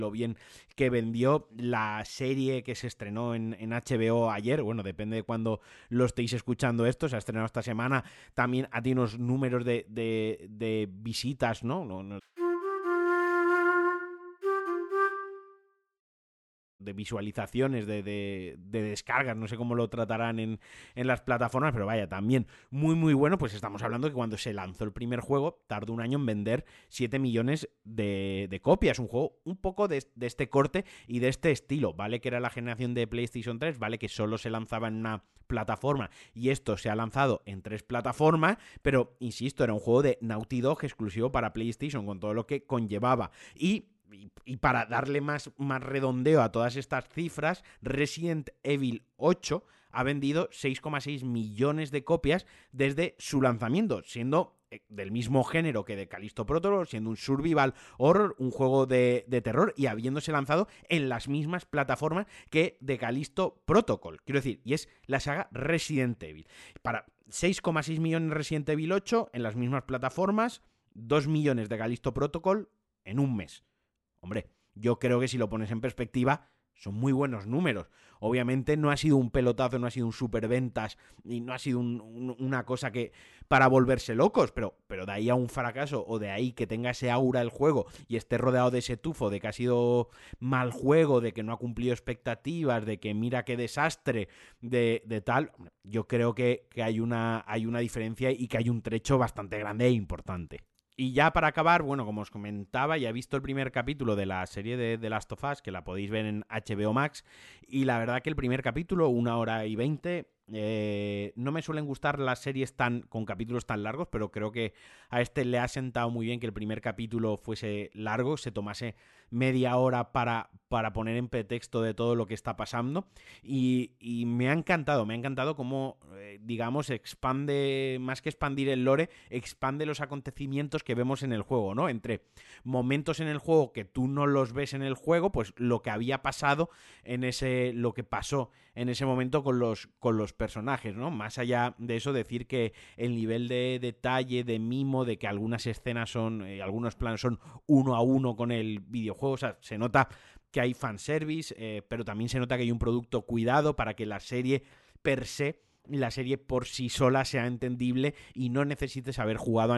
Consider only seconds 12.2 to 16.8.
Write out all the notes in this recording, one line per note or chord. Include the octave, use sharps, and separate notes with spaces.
F4
G4
F4
G4
F4
G4